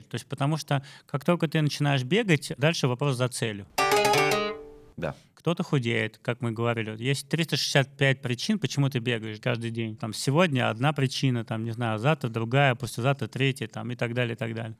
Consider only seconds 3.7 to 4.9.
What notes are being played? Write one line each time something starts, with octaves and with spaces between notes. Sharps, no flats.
D3 G4
G#4
G#3
G#4
D3 G4
G#3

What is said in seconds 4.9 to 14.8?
Да кто-то худеет, как мы говорили. Есть 365 причин, почему ты бегаешь каждый день. Там сегодня одна причина, там, не знаю, завтра другая, послезавтра третья, там, и так далее, и так далее.